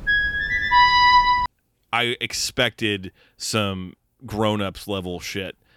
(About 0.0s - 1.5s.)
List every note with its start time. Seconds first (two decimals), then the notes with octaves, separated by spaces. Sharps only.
0.07 G#6
0.39 A6
0.49 B6
0.60 A6
0.71 B5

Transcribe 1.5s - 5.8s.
I expected some grown ups level shit,